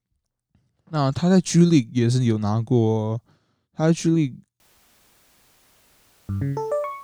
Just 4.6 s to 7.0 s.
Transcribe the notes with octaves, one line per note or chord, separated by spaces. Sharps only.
G2
C#3
A4
D5
C#6